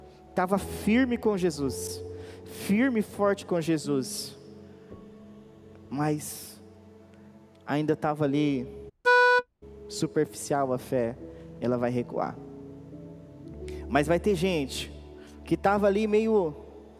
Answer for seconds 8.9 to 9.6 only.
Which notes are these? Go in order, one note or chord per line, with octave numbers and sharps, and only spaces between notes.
B4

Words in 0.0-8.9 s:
estava firme com Jesus, firme e forte com Jesus mas ainda estava ali